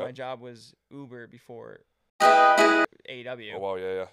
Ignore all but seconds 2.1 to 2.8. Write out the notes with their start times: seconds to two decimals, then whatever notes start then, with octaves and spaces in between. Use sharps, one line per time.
2.20 E4 G#4 B4 D#5 G5
2.58 E4 G#4 B4 D#5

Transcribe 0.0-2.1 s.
my job was Uber before